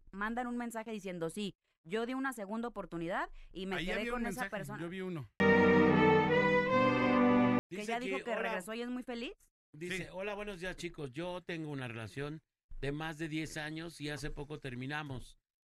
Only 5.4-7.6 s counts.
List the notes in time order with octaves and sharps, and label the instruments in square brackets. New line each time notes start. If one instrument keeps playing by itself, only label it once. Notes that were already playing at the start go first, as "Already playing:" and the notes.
Already playing: [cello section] F#2 D#3 G3 B3 A#4
A4
B4
B2 G3 B3 D4 C5